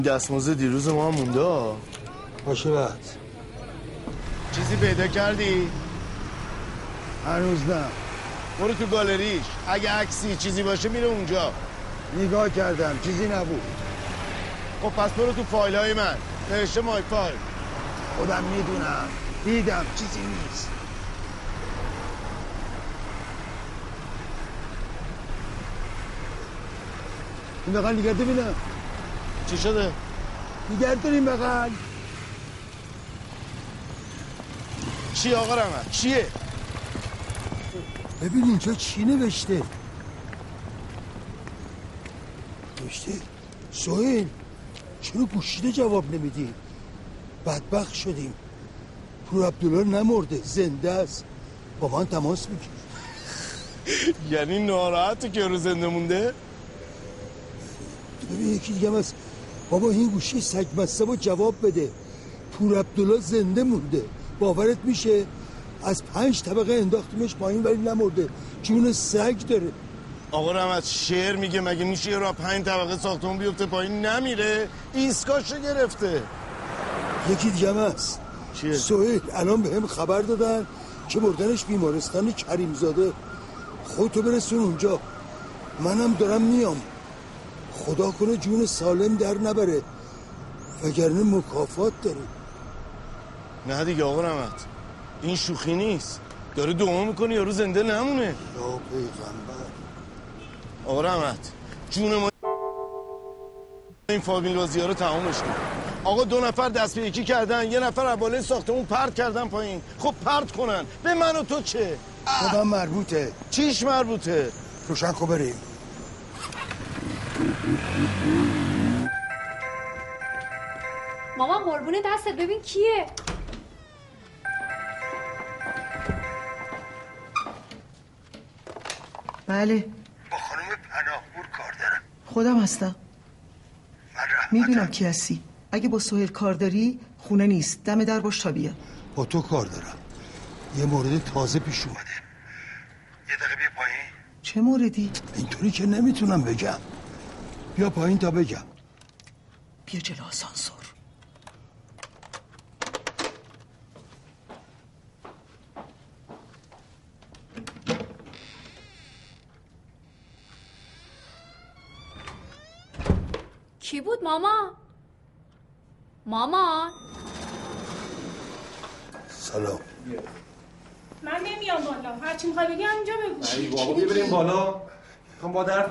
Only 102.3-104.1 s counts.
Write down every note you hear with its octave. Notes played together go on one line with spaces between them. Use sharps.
G4 A4 E5 F#5 A5 C6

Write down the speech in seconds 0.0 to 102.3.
دستمزد دیروز ما هم مونده. باشه بعد. چیزی پیدا کردی؟ هنوز نه. برو تو گالریش. اگه عکسی چیزی باشه میره اونجا. نگاه کردم چیزی نبود. خب پس برو تو فایل های من. نوشته مای فایل خودم می‌دونم. دیدم چیزی نیست. این دقیقا نگه ببینم چی شده؟ نگرداریم بغل چی آقا رحمت چیه؟ ببین اینجا چی نوشته نوشته سوهل چرا گوشیده جواب نمیدی بدبخت شدیم پور عبدالله نمرده زنده است با من تماس میگیر یعنی ناراحته که رو زنده مونده؟ ببین یکی دیگه هم هست. بابا این گوشی سگ مسته با جواب بده. پور عبدالله زنده مونده. باورت میشه؟ از پنج طبقه انداختیمش پایین ولی نمرده. جون سگ داره. آقا رحمت شعر میگه مگه میشه یه را پنج طبقه ساختمون بیفته پایین؟ نمیره. ایسکاشو گرفته. یکی دیگه هم هست. چیه؟ سوهل الان به هم خبر دادن که بردنش بیمارستان کریمزاده خودتو برسون اونجا. منم دارم میام. خدا کنه جون سالم در نبره. وگرنه مکافات داره. نه دیگه آقا رحمت. این شوخی نیست. داره دعا می‌کنه یارو زنده نمونه. یا پیغمبر. آقا رحمت جون ما